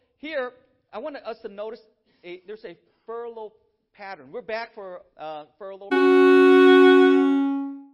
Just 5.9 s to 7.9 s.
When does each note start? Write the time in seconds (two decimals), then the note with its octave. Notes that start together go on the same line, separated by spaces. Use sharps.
5.92 C#4 F#4